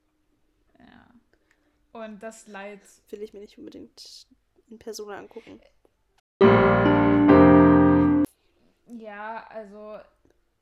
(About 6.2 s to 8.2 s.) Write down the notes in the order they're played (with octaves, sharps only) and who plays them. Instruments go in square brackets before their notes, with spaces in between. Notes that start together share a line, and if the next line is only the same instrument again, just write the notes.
[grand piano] A#1 A#2 G3 [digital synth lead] G4
[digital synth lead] D4
[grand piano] F2 C3 A#3 G4 C5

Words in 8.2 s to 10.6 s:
Ja, also